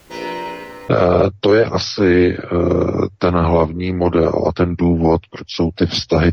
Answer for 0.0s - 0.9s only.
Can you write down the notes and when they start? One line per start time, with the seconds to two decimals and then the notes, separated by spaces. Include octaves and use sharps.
0.10 A#1 C3 C4 B4 A#5